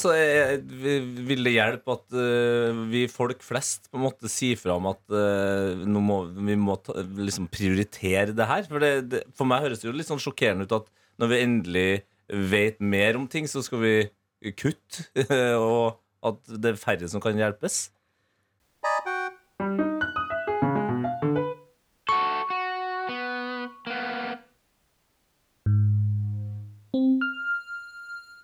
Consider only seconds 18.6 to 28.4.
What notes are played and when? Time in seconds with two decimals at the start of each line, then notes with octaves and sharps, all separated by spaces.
18.84 D5 D#5 G#5 A#5 B5
19.06 F#4 F#5 G5
19.60 G3
19.79 D#4
20.01 F#6
20.16 D#6
20.30 E5
20.47 G#4
20.62 C#3
20.75 G#3
20.88 B2
21.04 F5
21.22 D3
21.36 B4
22.09 F#4 A4 C#6
22.50 F#4
23.09 B3
23.87 A#3 B3
25.66 G#2
26.94 C4
27.21 F6